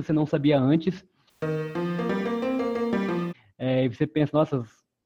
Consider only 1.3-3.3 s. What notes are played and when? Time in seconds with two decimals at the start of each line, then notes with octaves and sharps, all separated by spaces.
1.42 D#3
1.75 F3
1.99 A#3
2.09 G3
2.25 A#3
2.42 C4
2.59 A#3
2.75 A#3
2.93 G3
3.08 F3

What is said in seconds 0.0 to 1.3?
você não sabia antes